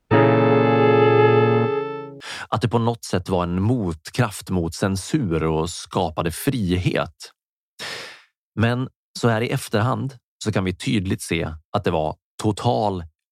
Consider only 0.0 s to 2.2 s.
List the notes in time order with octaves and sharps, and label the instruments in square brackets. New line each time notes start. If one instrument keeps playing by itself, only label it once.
[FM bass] A#2 [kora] C#3 E3 D#4 [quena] G#4 [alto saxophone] A4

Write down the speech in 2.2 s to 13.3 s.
Att det på något sätt var en motkraft mot censur och skapade frihet. Men så här i efterhand så kan vi tydligt se att det var total